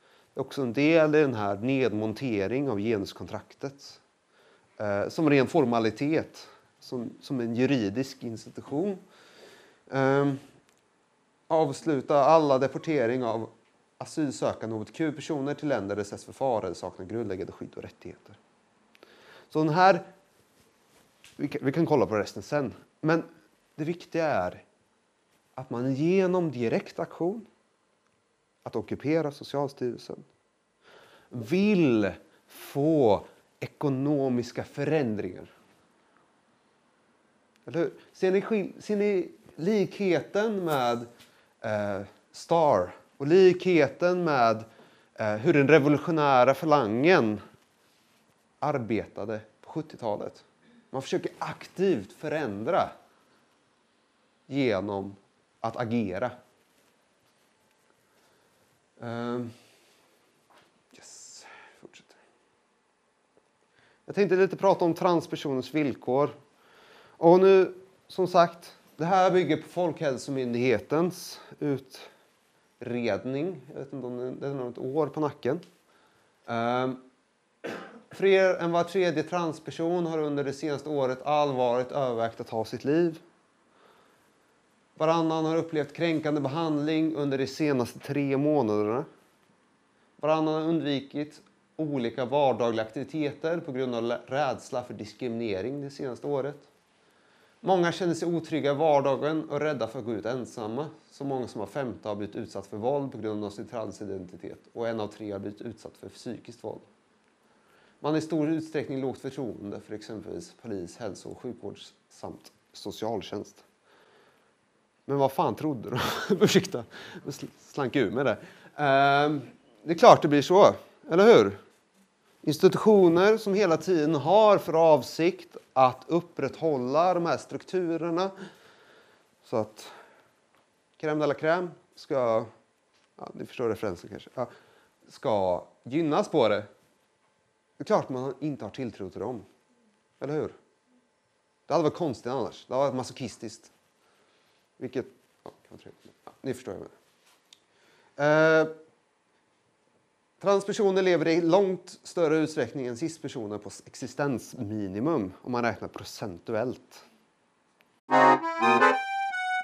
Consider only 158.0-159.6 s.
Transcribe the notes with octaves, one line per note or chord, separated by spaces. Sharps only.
C#3 C4 D#4 F#4 G#4
E4
B2 A#3 F4 G5 D#6
C4 G#4 A4 B4 C5 D5
G5
F#5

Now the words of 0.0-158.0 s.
Det är också en del i den här nedmontering av genuskontraktet. Eh, som ren formalitet, som, som en juridisk institution. Eh, avsluta alla deportering av asylsökande hbtq-personer till länder där dess förfarande saknar grundläggande skydd och rättigheter. Så den här, vi kan, vi kan kolla på resten sen, men det viktiga är att man genom direkt aktion, att ockupera Socialstyrelsen, vill få ekonomiska förändringar. Eller hur? Ser ni, ser ni likheten med eh, Star och likheten med eh, hur den revolutionära falangen arbetade på 70-talet? Man försöker aktivt förändra genom att agera. Um, yes. Fortsätter. Jag tänkte lite prata om transpersoners villkor. Och nu, som sagt, det här bygger på Folkhälsomyndighetens utredning. Jag vet inte om det är något år på nacken. Um, fler än var tredje transperson har under det senaste året allvarligt övervägt att ta sitt liv. Varannan har upplevt kränkande behandling under de senaste tre månaderna. Varannan har undvikit olika vardagliga aktiviteter på grund av rädsla för diskriminering det senaste året. Många känner sig otrygga i vardagen och rädda för att gå ut ensamma. Så många som var femte har blivit utsatt för våld på grund av sin transidentitet och en av tre har blivit utsatt för psykiskt våld. Man har i stor utsträckning lågt förtroende för exempelvis polis, hälso och sjukvård samt socialtjänst. Men vad fan trodde du? Ursäkta, jag slank ur med det. Ehm, det är klart det blir så, eller hur? Institutioner som hela tiden har för avsikt att upprätthålla de här strukturerna så att crème de la crème ska, ja, ni förstår referensen kanske, ja, ska gynnas på det. Det är klart man inte har tilltro till dem. Eller hur? Det hade varit konstigt annars. Det hade varit masochistiskt. Vilket... Ja, ja, ni förstår jag menar. Eh, transpersoner lever i långt större utsträckning än cispersoner på existensminimum om man räknar procentuellt.